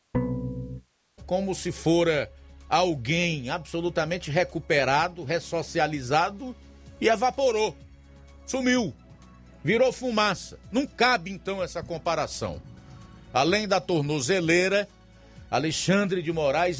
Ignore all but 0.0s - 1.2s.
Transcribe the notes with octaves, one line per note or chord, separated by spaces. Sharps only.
B1 C3 B3